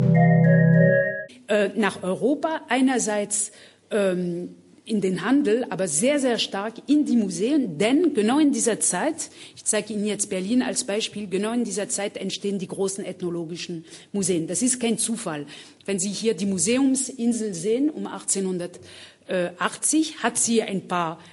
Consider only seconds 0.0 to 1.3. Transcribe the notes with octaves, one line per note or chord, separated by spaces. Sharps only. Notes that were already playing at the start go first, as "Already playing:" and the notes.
Already playing: C3 E3 G3
D#5 F5
C#5 D#5
C#5 D#5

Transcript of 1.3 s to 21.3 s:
äh, nach Europa. Einerseits ähm, in den Handel, aber sehr, sehr stark in die Museen, denn genau in dieser Zeit, ich zeige Ihnen jetzt Berlin als Beispiel, genau in dieser Zeit entstehen die großen ethnologischen Museen. Das ist kein Zufall. Wenn Sie hier die Museumsinsel sehen, um 1880, hat sie ein paar